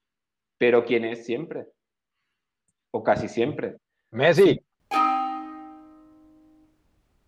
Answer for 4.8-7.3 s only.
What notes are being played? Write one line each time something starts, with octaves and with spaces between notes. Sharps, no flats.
C4 D#4 A4 G5 G#5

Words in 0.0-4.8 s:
Pero ¿quién es siempre? O casi siempre. Messi.